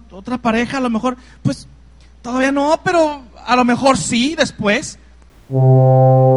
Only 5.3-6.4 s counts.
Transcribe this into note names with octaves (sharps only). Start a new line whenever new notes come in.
C3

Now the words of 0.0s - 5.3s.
otra pareja, a lo mejor, pues todavía no, pero a lo mejor sí después.